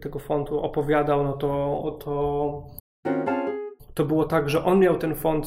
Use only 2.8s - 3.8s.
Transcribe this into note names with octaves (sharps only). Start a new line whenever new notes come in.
D#3 C4 C#4 F4 F#4 A#4
C4 C#4 F4 G#4 F5 A5
G#4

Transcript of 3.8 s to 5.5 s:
to było tak, że on miał ten font